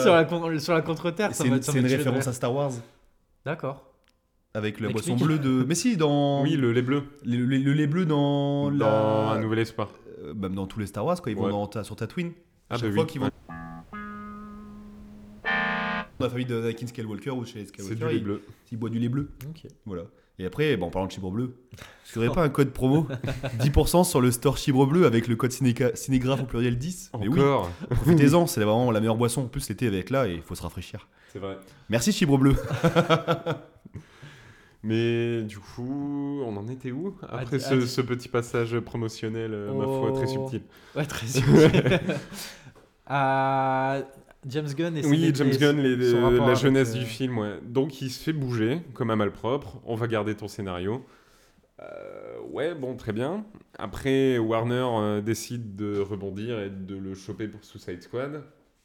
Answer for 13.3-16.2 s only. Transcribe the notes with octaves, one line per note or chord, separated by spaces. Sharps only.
E2
G#3
F3 G#3 A#3 A4 A#4 G5